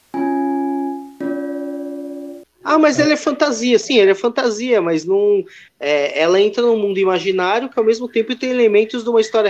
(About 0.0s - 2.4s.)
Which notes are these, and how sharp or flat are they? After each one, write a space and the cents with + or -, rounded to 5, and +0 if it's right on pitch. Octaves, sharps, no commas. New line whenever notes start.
C#4 +0 F4 -5 G#5 +0
C#4 +35 F4 +0 D5 -15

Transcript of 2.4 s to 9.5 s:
Ah, mas é. ela é fantasia, sim, ela é fantasia, mas não. É, ela entra num mundo imaginário que ao mesmo tempo tem elementos de uma história